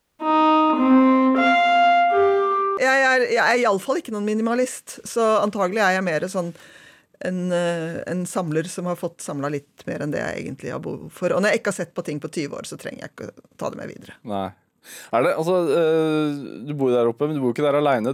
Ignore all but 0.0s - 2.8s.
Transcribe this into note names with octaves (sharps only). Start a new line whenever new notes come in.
D#4
C4
F5
G4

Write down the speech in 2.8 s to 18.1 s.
Jeg er, jeg er iallfall ikke noen minimalist. Så antagelig er jeg mer sånn en, eh, en samler som har fått samla litt mer enn det jeg egentlig har behov for. Og når jeg ikke har sett på ting på 20 år, så trenger jeg ikke ta det med videre. Nei. Er det, altså, eh, Du bor der oppe, men du bor ikke der aleine.